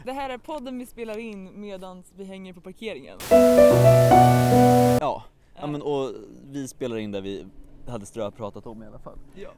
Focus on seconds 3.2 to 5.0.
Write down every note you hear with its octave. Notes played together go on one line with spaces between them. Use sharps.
B3 E5
D5
B2
E5
B2 F#5
B3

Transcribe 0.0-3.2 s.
Det här är podden vi spelar in medan vi hänger på parkeringen.